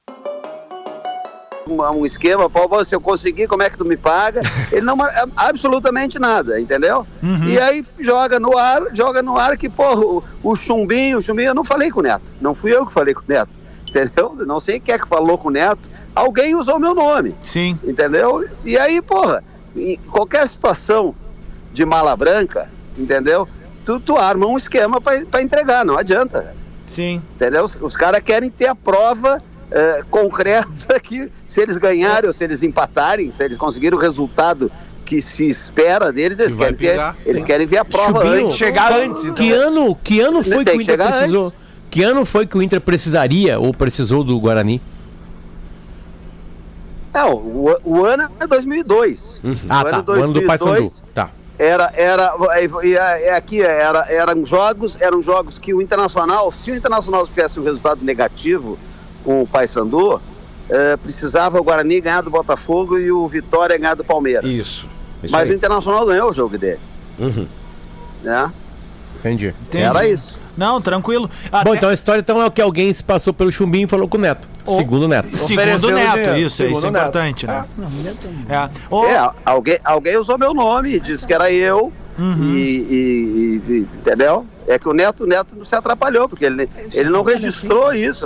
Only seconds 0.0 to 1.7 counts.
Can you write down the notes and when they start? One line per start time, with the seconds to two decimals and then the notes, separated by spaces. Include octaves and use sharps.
0.08 C4
0.25 D5
0.44 D#3
0.71 F#4
0.86 D#3
1.05 F#5
1.25 E5
1.52 C#5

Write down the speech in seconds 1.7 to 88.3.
um, esquema, pô, se eu conseguir, como é que tu me paga? Ele não marca absolutamente nada, entendeu? E aí joga no ar, joga no ar que, porra, o, o chumbinho, o chumbinho, eu não falei com o Neto, não fui eu que falei com o Neto, entendeu? Não sei quem é que falou com o Neto, alguém usou meu nome Sim. entendeu? E aí, porra, em qualquer situação de mala branca, entendeu? Tu, tu arma um esquema pra pra entregar, não adianta, Sim. entendeu? Os, os caras querem ter a prova eh, concreta que se eles ganharem ou se eles empatarem, se eles conseguirem o resultado que se espera deles, eles, Que querem, ter, eles querem ver a prova Chubinho, antes. Chegar antes, então. Que ano, que ano foi que Tem o que Inter precisou? antes. Que ano foi que o Inter precisaria ou precisou do Guarani? Não, o, o ano é 2002. Ah, o tá. ano O ano do Paysandu. 2002, Tá. Era, era, e é aqui, era, eram jogos, eram jogos que o Internacional, se o Internacional tivesse um resultado negativo com o Paysandu, eh, precisava o Guarani ganhar do Botafogo e o Vitória ganhar do Palmeiras. Isso. isso Mas aí. o Internacional ganhou o jogo dele, Uhum. né? Entendi. Entendi. Era isso. Não, tranquilo. Bom, Até- então a história então é que alguém se passou pelo chumbinho e falou com o Neto. Segundo Neto. Segundo Neto, dinheiro. isso, Segundo isso é Neto. importante, né? Não, mulher também. É. É, alguém, alguém usou meu nome, disse que era eu, Uhum. e, e- e- entendeu? É que o Neto, o Neto não se atrapalhou, porque ele, ele não registrou isso,